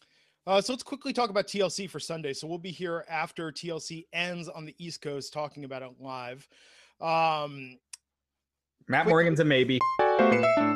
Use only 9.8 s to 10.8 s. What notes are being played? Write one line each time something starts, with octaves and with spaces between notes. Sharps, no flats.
C6
F#4 A4 D5 G5 G#5
A3 B3 F#4 G4 C5 F5
A#2 B4 C7 C#7 E7
E5 E6
A2 D4